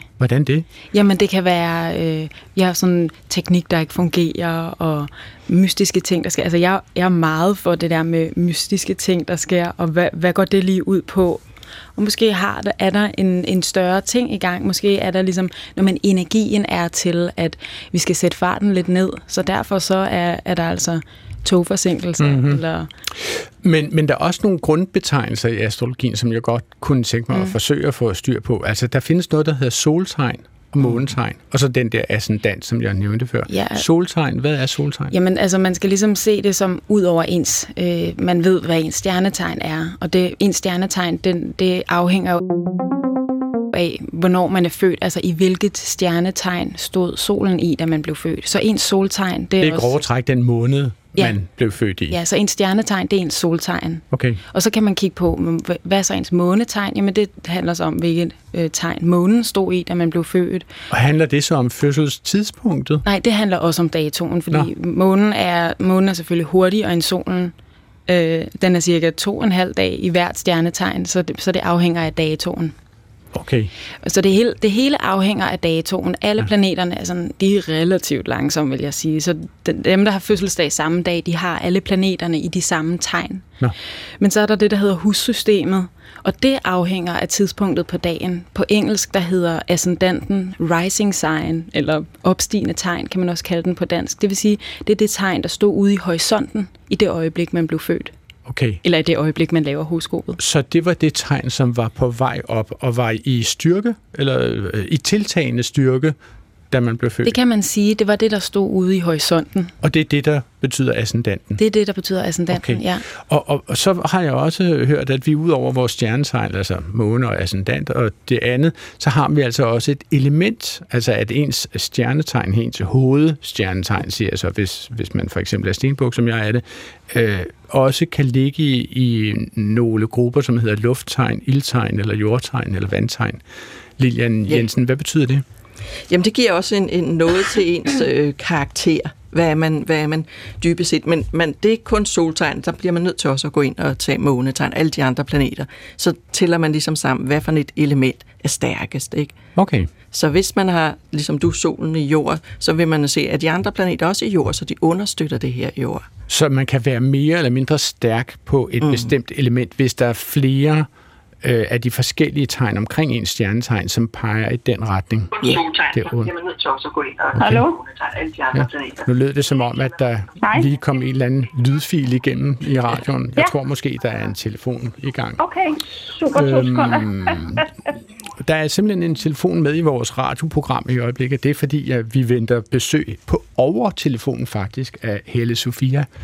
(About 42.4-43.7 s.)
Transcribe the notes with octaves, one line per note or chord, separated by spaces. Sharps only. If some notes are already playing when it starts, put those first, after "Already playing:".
Already playing: F#3
F3
F#3
C4
C#4
C4
C4
C4
C4
A#3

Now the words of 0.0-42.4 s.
Hvordan det? Jamen, det kan være, øh, jeg har sådan en teknik, der ikke fungerer, og mystiske ting, der sker. Altså, jeg, jeg er meget for det der med mystiske ting, der sker, og hvad, hvad går det lige ud på? Og måske har der, er der en, en større ting i gang. Måske er der ligesom, når man energien er til, at vi skal sætte farten lidt ned. Så derfor så er, er der altså togforsinkelser. Mm-hmm. Eller, Men, men der er også nogle grundbetegnelser i astrologien, som jeg godt kunne tænke mig mm. at forsøge at få styr på. Altså, der findes noget, der hedder soltegn og månetegn, og så den der ascendant, som jeg nævnte før. Ja. Soltegn, hvad er soltegn? Jamen, altså, man skal ligesom se det som ud over ens. Øh, man ved, hvad ens stjernetegn er, og det, ens stjernetegn, den, det afhænger jo